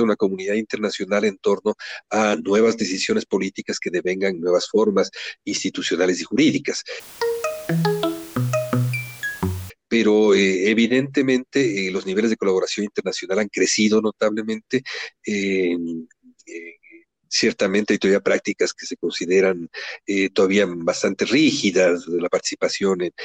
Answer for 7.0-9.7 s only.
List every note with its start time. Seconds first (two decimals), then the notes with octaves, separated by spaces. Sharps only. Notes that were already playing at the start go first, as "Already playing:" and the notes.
7.21 A#4
7.44 D#5
7.69 E3
7.85 G#4
8.03 E4
8.36 B2
8.53 D#5
8.73 B2
8.93 D7
9.23 G#6
9.43 F#2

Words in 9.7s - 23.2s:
Pero eh, evidentemente eh, los niveles de colaboración internacional han crecido notablemente. Eh, ciertamente hay todavía prácticas que se consideran eh, todavía bastante rígidas de la participación